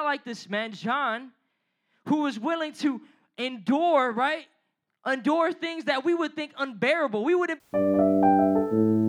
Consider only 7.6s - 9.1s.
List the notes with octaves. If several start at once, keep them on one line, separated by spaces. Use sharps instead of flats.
G2 D5
D5
E5
G5
E5
A4
A2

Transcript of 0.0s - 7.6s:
like this man, John, who was willing to endure, right? Endure things that we would think unbearable. We wouldn't